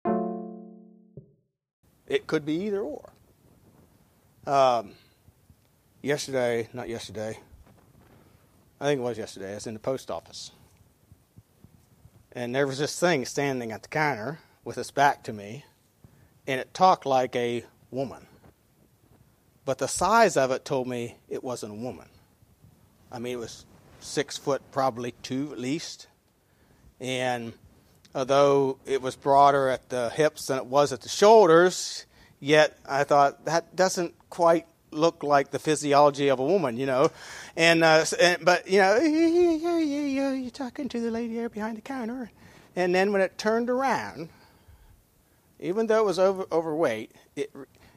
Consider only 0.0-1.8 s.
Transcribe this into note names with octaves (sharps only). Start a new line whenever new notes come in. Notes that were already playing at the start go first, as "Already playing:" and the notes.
F#3 A3 F4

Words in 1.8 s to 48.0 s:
It could be either or. Um, yesterday, not yesterday, I think it was yesterday, I was in the post office. And there was this thing standing at the counter with its back to me, and it talked like a woman. But the size of it told me it wasn't a woman. I mean, it was six foot, probably two at least. And although it was broader at the hips than it was at the shoulders, yet I thought that doesn't quite look like the physiology of a woman, you know. And, uh, and but you know, you're talking to the lady there behind the counter, and then when it turned around, even though it was over, overweight, it,